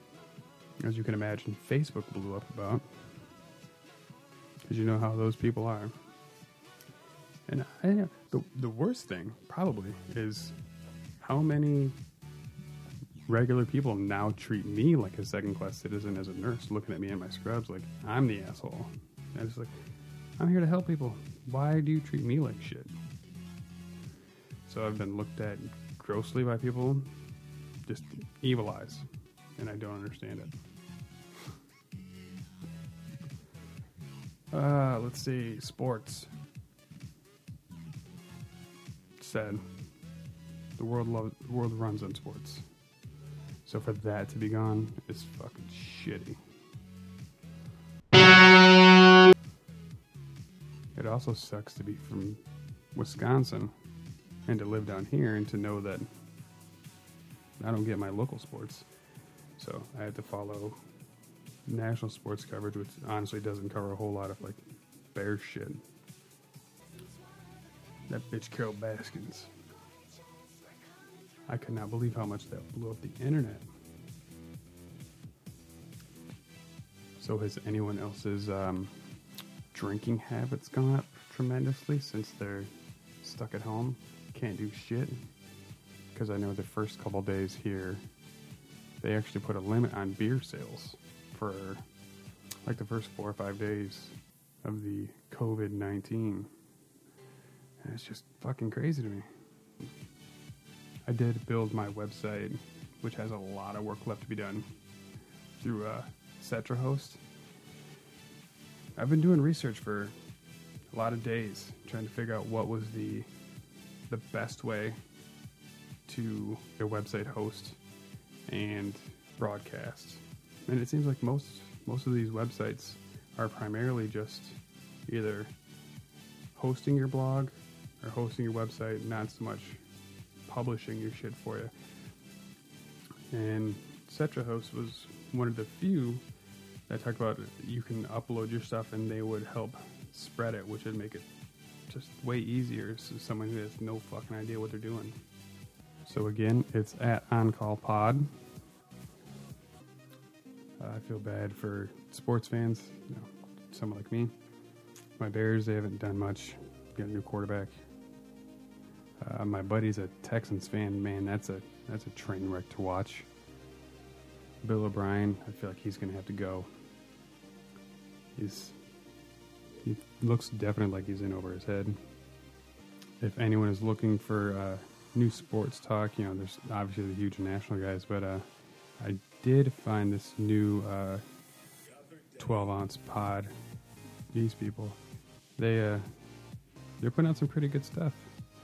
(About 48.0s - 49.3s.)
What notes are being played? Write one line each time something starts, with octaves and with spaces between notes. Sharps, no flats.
F#3